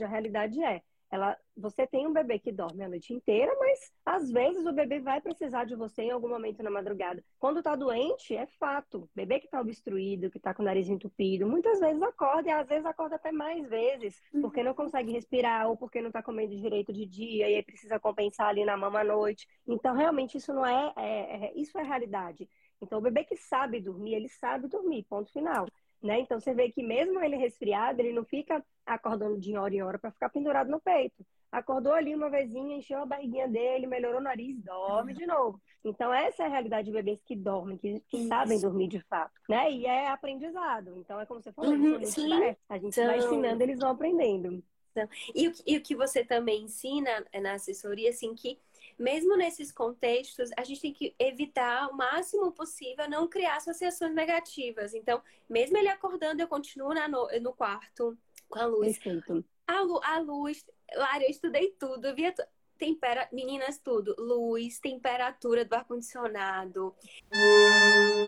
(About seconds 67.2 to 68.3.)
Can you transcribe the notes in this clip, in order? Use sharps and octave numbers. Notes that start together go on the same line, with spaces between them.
G#3 A5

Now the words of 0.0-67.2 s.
A realidade é, ela, você tem um bebê que dorme a noite inteira, mas às vezes o bebê vai precisar de você em algum momento na madrugada. Quando tá doente, é fato. Bebê que tá obstruído, que tá com o nariz entupido, muitas vezes acorda e às vezes acorda até mais vezes, porque não consegue respirar ou porque não tá comendo direito de dia e aí precisa compensar ali na mama à noite. Então, realmente, isso não é, é, é isso é realidade. Então, o bebê que sabe dormir, ele sabe dormir, ponto final. Né? Então você vê que mesmo ele resfriado, ele não fica acordando de hora em hora para ficar pendurado no peito. Acordou ali uma vezinha, encheu a barriguinha dele, melhorou o nariz, dorme de novo. Então, essa é a realidade de bebês que dormem, que, que sabem dormir de fato, né? E é aprendizado. Então, é como você falou, uhum, a gente então... vai ensinando, eles vão aprendendo. E o, e o que você também ensina na assessoria, assim, que mesmo nesses contextos, a gente tem que evitar o máximo possível não criar associações negativas. Então, mesmo ele acordando, eu continuo na, no, no quarto com a luz. Perfeito. A, a luz, Lara, eu estudei tudo, via tempera... meninas, tudo. Luz, temperatura do ar-condicionado.